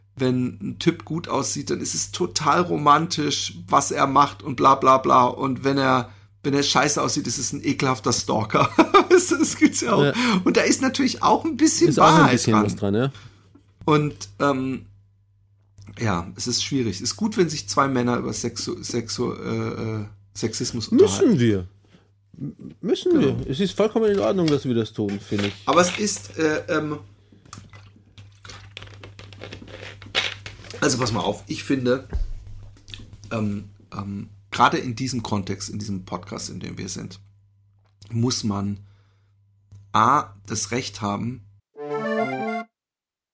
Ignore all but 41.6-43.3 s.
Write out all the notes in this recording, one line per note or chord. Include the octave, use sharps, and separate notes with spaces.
D3
A4
A3
D5
C3 F5
G5
A3
F5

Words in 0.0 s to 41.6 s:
wenn ein Typ gut aussieht, dann ist es total romantisch, was er macht und bla bla bla. Und wenn er wenn er scheiße aussieht, ist es ein ekelhafter Stalker. das, das gibt's ja auch. Ja. Und da ist natürlich auch ein bisschen Ist auch Wahrheit ein bisschen dran. dran, ja. Und ähm, ja, es ist schwierig. Es ist gut, wenn sich zwei Männer über Sexu Sexu äh, äh, Sexismus unterhalten. Müssen wir. M- Müssen wir. Es ist vollkommen in Ordnung, dass wir das tun, finde ich. Aber es ist, äh, ähm, also pass mal auf, ich finde, ähm, ähm, gerade in diesem Kontext, in diesem Podcast, in dem wir sind, muss man A, das Recht haben,